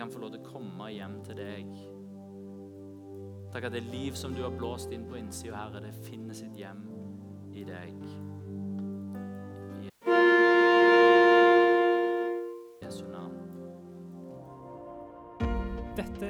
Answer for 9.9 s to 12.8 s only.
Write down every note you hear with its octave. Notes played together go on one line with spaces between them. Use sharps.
F4 A#4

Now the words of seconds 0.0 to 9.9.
kan få lov til å komme hjem til deg. Takk at det liv som du har blåst inn på innsida, Herre, det finner sitt hjem i deg. I